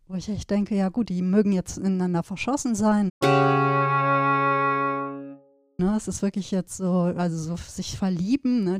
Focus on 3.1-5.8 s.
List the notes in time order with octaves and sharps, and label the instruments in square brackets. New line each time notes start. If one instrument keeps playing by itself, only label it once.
[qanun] C#3 G4 F#5 [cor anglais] C#4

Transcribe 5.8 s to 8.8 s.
Ne? Es ist wirklich jetzt so, also so sich verlieben, ne?